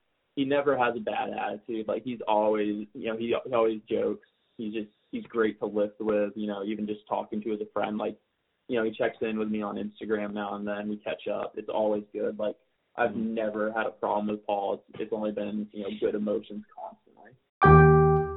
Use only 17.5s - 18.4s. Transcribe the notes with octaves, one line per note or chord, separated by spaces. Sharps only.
D#2 G4 G5 D6